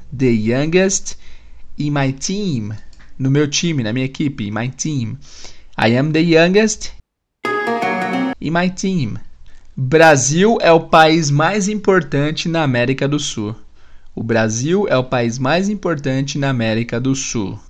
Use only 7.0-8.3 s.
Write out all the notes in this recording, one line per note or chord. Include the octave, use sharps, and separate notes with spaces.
G#4
A#3
F#3
F#3
C4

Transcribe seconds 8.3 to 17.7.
in my team. Brasil é o país mais importante na América do Sul. O Brasil é o país mais importante na América do Sul.